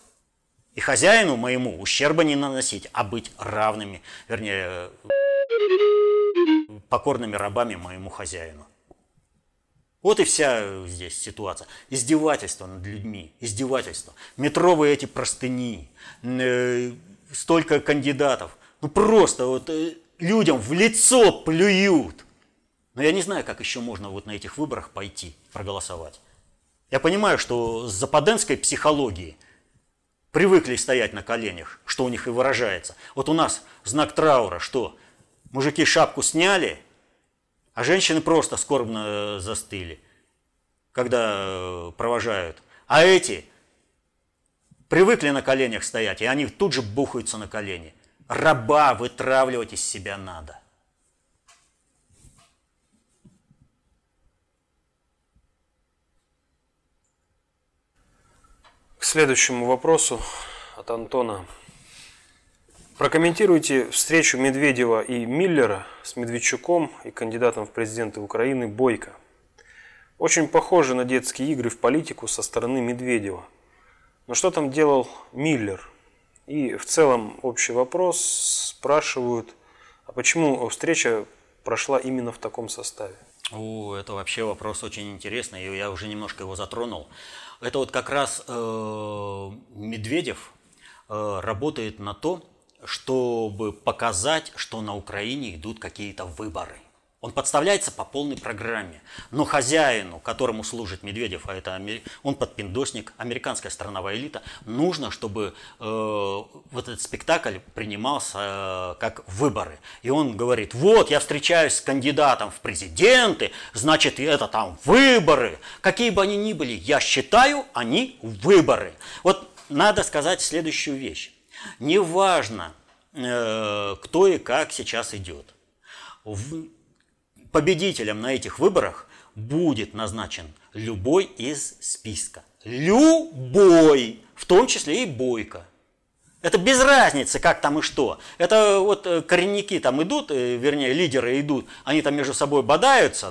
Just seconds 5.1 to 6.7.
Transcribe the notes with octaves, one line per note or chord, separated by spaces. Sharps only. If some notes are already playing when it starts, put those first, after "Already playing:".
Already playing: C#5
A#4
G#4
F#4
G#4
F4
D#4